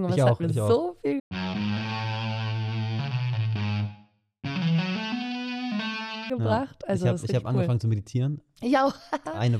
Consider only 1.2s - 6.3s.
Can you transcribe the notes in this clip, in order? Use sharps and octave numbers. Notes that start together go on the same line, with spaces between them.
F#2
G#2
A2
C#3
B2
A2
G#2
C#3
F#3
E3
F#3
A3
B3
G#3
A3